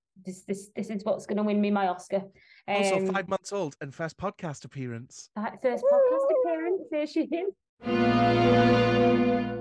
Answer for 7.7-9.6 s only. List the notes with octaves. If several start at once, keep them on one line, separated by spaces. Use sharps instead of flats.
A#1 A#2 G#3 B3 F4